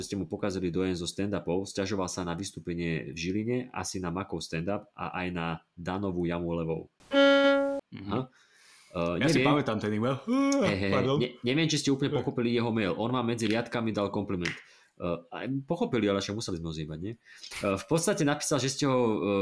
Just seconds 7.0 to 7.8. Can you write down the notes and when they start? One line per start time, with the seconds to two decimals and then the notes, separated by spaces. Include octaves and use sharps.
7.12 C#4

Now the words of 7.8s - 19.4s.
Mm-hmm. Uh, ja neviem, si pamätám ten e-mail. Hey, hey, ne, neviem, či ste úplne pochopili jeho mail. On vám medzi riadkami dal kompliment. Uh, pochopili, ale však museli sme ho zjebať, nie? Uh, v podstate napísal, že ste ho, uh,